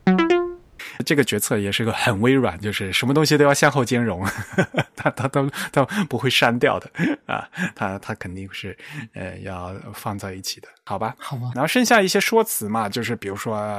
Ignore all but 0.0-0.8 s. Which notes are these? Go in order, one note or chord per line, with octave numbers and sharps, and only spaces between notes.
F#3
E4
F4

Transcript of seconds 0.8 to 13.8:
这个决策也是个很微软，就是什么东西都要向后兼容，它它都它不会删掉的啊。它它肯定是呃要放在一起的，好吧？好吧。然后剩下一些说辞嘛，就是比如说